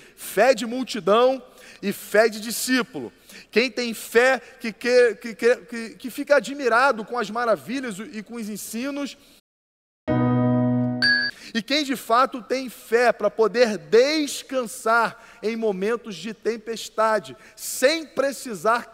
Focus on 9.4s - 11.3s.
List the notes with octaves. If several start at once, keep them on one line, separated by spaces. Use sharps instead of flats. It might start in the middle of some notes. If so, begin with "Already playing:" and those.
B2 B3 D#4
G6 G#6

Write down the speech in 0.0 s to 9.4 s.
fé de multidão e fé de discípulo. Quem tem fé que, que, que, que, fica admirado com as maravilhas e com os ensinos,